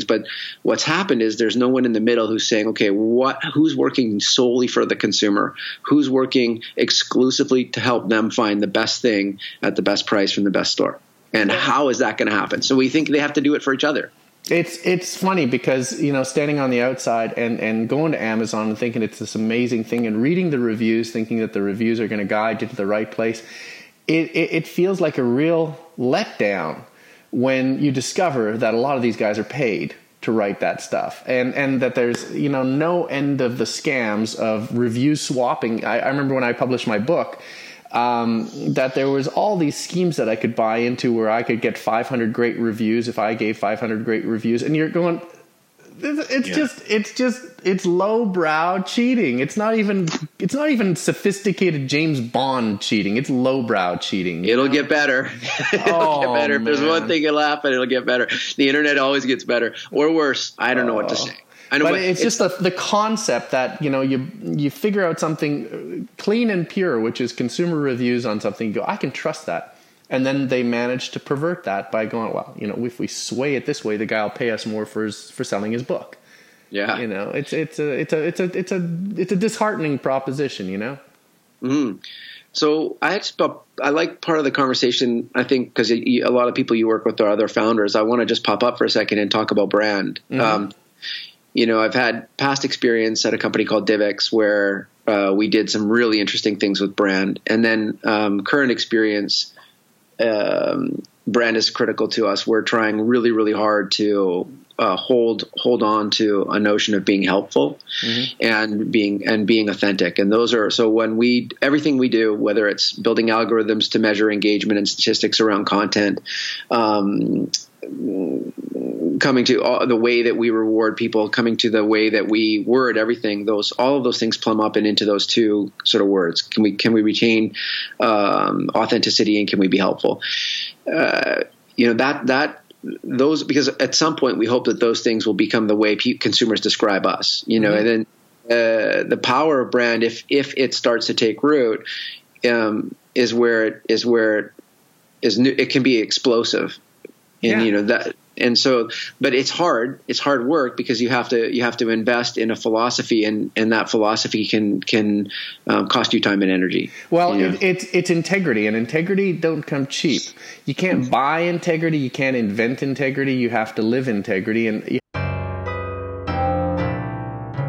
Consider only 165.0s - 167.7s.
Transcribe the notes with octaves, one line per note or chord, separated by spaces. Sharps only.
C#2 F#2 D5 C6 G6 E7
B4 D#6
F1 F2 A#3 D4 G5 E6
C2 A#2 E4 G4 A5
C2 C#3